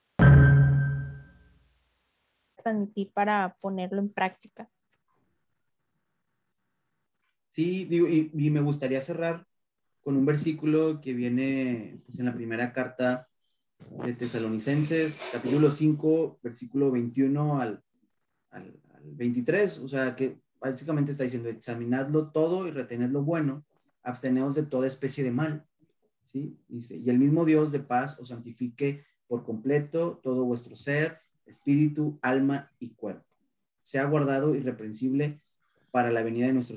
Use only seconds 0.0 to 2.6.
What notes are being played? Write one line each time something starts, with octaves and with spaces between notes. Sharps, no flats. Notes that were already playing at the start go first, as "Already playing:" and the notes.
A#1 D#2 C#3 G6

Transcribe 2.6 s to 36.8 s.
transmitir para ponerlo en práctica. Sí, digo, y, me gustaría cerrar con un versículo que viene pues, en la primera carta de Tesalonicenses, capítulo 5, versículo 21 al, al, 23, o sea que básicamente está diciendo, examinadlo todo y retened lo bueno, absteneos de toda especie de mal, Dice, y el mismo Dios de paz os santifique por completo todo vuestro ser, espíritu, alma y cuerpo. Sea guardado irreprensible para la venida de nuestro